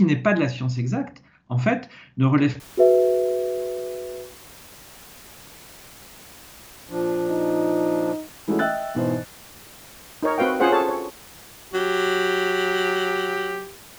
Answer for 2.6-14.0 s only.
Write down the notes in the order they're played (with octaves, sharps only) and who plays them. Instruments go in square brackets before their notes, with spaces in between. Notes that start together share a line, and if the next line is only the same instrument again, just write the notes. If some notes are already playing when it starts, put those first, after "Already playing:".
[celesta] F#4 G#4 B4 E5
[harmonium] A#2 F3 D4
[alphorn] D#4
[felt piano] E3 G#3 A3 C#4 E4 F#4
D#5 E5 G5 E6 F#6 A6
G#2 B2 E3 C5
[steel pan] D#4 A#4 C#5
C4 F#4 B4 F5 G5
C#4 F4 G#4 C5 F#5
G#4 A4 C#5 A5
C#5
[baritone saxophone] F#3 [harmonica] G4